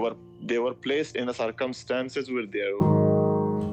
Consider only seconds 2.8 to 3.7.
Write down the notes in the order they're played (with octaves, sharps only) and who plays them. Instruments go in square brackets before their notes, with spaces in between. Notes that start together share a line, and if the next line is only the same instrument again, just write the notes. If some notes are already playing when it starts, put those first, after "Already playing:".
Already playing: [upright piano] G#2 D#3 F#3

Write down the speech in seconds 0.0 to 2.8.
were they were placed in the circumstances where they